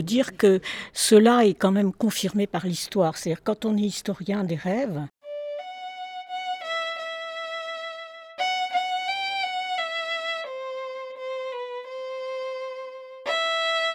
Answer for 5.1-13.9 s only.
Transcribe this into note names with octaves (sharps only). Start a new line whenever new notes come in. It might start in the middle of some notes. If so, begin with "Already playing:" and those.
D5
F#5
F#5
E5
E5
F#5
F#5
G5
F#5
E5
C5
C5
B4
C5
E5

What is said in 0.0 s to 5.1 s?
dire que cela est quand même confirmé par l'histoire. C'est-à-dire quand on est historien des rêves,